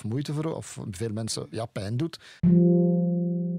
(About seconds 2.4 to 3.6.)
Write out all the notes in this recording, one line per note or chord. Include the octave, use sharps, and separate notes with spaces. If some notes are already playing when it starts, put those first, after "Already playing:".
F3 G3